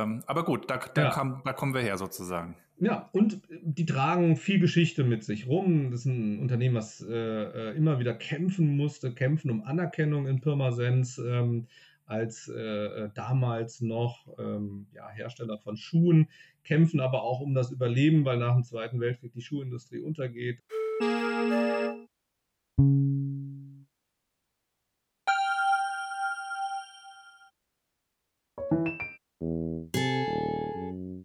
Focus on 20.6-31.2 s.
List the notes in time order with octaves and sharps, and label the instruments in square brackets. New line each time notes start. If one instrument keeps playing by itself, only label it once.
[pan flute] A4
[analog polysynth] A#3 G#4 E7
[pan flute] A#4
D5
[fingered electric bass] C#3
[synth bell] G5 F6
[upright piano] C#5
E3
E7
D7
[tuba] E2
[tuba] C3 [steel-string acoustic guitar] G#4 A4
[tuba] D#1
F#2